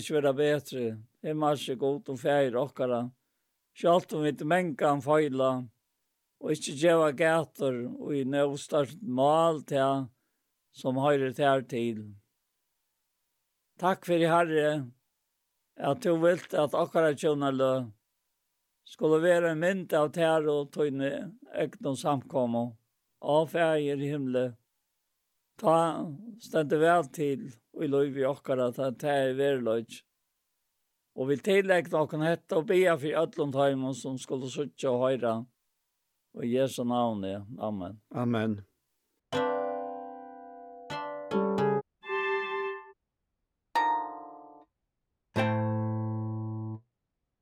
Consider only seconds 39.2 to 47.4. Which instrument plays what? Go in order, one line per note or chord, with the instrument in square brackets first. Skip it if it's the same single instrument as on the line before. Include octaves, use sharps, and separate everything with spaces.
[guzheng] C4 D4 E5 [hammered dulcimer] B4 F5 G5
[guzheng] D4 E5 C6
[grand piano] G3 A4 [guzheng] C#4
[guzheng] C#3 [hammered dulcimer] G#4
[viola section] G4 A5 C6
[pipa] D3 D#3 F3 A#5
[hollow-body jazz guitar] A2 A3 C5 G5